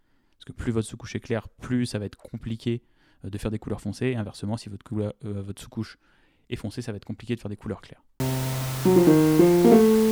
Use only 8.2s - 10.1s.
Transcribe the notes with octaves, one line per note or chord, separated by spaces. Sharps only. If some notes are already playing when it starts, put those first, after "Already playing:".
Already playing: C3
F#3
F3
D#3
F3
A#3
A3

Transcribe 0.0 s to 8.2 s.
Parce que plus votre sous-couche est claire, plus ça va être compliqué de faire des couleurs foncées. Et inversement, si votre, votre sous-couche et foncé, ça va être compliqué de faire des couleurs claires.